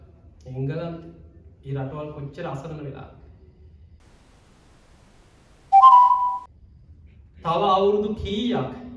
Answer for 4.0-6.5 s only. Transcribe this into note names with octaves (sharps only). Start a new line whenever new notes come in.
G5
C6
B5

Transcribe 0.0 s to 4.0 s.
එංගලන් ඒ රටවල් කොච්චර අසරණ වෙලා.